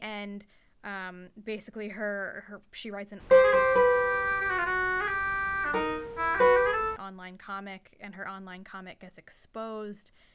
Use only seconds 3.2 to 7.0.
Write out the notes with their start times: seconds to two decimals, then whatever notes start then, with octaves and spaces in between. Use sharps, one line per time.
3.31 G4 C5
3.44 G#4
3.53 G4 C5
3.75 B4
4.41 G4
4.50 F#4
4.58 F4
4.66 F#4
5.01 G#4
5.08 G4
5.64 D4
5.74 D#4 A#4
6.18 E4
6.35 G4
6.40 F#4 B4
6.57 G4
6.67 G#4
6.73 A4